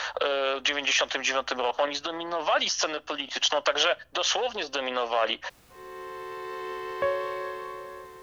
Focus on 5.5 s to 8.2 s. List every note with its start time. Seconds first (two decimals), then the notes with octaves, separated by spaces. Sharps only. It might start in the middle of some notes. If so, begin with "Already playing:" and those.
5.73 F#4 A4 C5
7.02 C#5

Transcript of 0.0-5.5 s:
1999 e, roku. Oni zdominowali scenę polityczną, także dosłownie zdominowali.